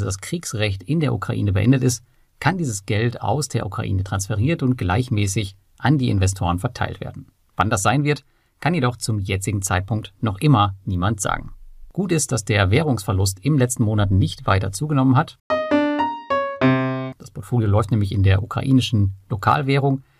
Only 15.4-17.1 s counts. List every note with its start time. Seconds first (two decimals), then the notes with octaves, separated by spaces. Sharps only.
15.50 D#5
15.71 D4
15.99 A#5
16.30 C#5
16.61 C3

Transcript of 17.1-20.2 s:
Das Portfolio läuft nämlich in der ukrainischen Lokalwährung.